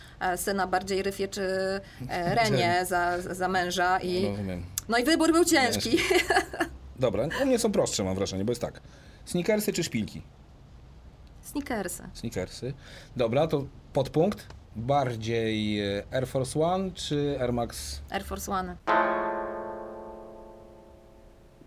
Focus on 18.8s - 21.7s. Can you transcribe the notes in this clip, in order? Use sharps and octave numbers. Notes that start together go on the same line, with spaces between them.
A2 F3 G#3 A3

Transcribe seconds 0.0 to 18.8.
e, syna bardziej Ryfie, czy e, Renie za, za męża. I, Rozumiem. no i wybór był ciężki. Dobra, u mnie są prostsze, mam wrażenie, bo jest tak. Sneakersy czy szpilki? Sneakersy. Sneakersy. Dobra, to podpunkt. Bardziej e, Air Force One czy Air Max Air Force One.